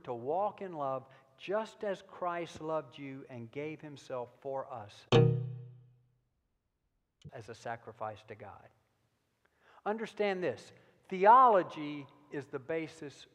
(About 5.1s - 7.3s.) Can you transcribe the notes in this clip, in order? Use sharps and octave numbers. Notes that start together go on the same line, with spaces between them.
B2 D#3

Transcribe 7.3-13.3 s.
as a sacrifice to God. Understand this theology is the basis